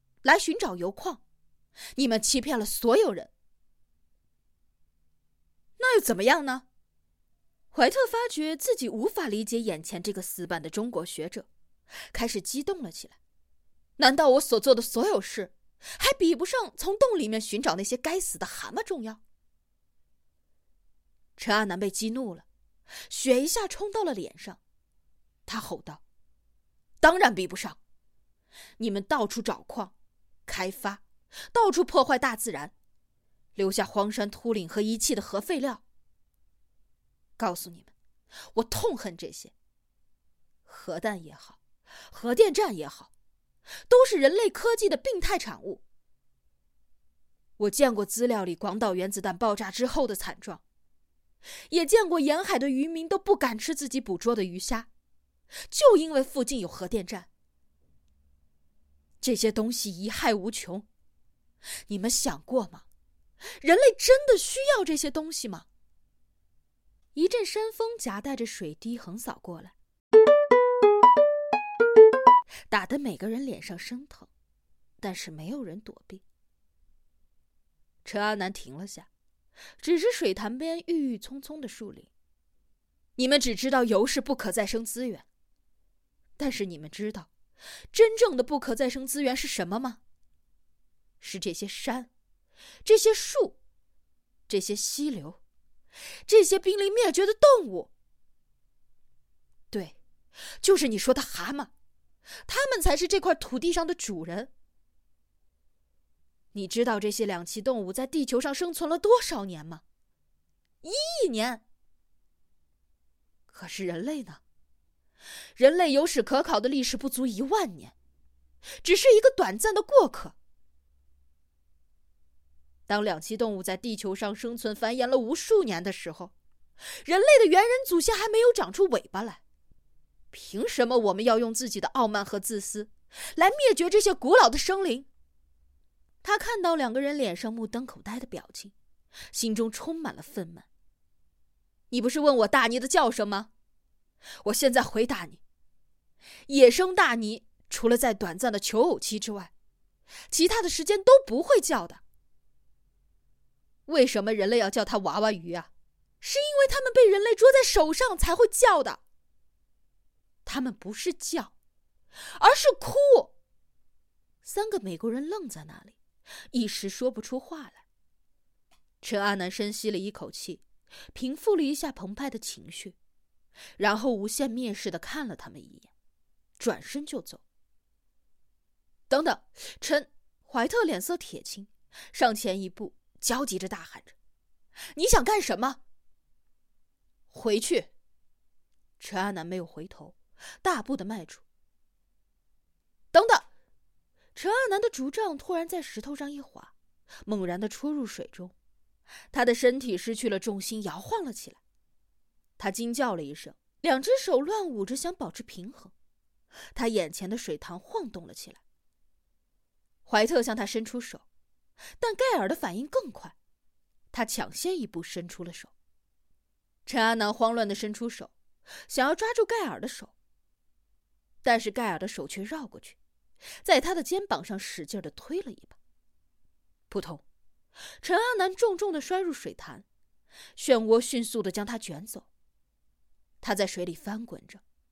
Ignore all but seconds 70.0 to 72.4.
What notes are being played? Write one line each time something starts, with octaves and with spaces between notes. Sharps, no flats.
A4
D5
B4
G#4
B5
D5
G#5
A#4
A4
C5
B5